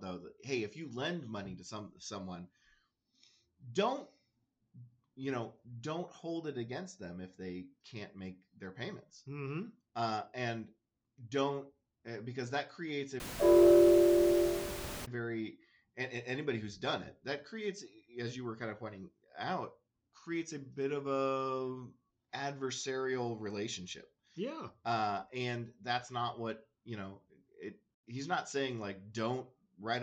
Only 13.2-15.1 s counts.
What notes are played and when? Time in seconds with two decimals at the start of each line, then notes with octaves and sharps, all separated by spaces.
13.39 F4 G4 A4 D5 E5